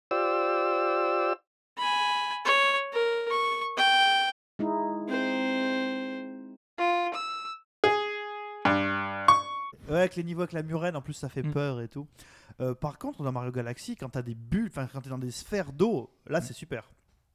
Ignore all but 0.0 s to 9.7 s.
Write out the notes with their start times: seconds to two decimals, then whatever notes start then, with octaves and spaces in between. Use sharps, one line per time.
0.11 F4 G4 C5 D5 E6
1.78 G#5 B5
2.45 C#5
2.93 A#4
3.30 C#6
3.77 G5
4.59 G#3 D#4 E4
5.08 C4 C5
6.78 F4
7.14 E6
7.84 G#4
8.65 G2
9.28 C#6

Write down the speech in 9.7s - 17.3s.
ouais, avec les niveaux avec la murène, en plus, ça fait Mm. peur et tout. Euh, par contre, dans Mario Galaxy, quand t'as des bulles, enfin, quand t'es dans des sphères d'eau, là, c'est super.